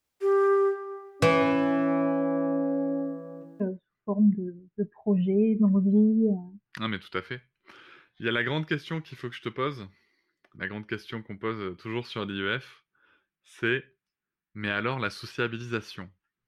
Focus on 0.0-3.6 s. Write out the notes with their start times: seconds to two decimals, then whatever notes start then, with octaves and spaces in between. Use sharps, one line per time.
0.21 G4
1.22 E3 C#4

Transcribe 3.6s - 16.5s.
euh, sous forme de, projet, d'envie. Ah mais tout à fait. Il y a la grande question qu'il faut que je te pose, la grande question qu'on pose toujours sur l'IEF, c'est mais alors la sociabilisation?